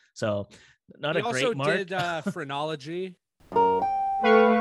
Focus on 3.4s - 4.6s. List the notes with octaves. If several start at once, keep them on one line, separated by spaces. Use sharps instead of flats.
F#2 A#4
G5
A3 B4 F5 C#6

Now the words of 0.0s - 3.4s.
So, not he a great mark. did uh, phrenology,